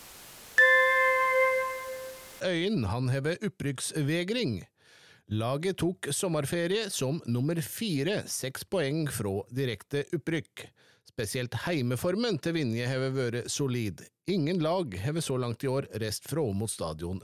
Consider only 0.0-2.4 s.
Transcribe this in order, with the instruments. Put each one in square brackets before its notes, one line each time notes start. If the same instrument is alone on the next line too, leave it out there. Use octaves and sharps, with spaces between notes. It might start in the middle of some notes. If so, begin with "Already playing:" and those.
[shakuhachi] C5 [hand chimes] A6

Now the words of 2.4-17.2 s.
Øyen han har opprykksvegring. Laget tok sommerferie som nummer fire, seks poeng fra direkte opprykk. Spesielt heimeformen til Vinje har vært solid. Ingen lag har så langt i år reist fra mot stadion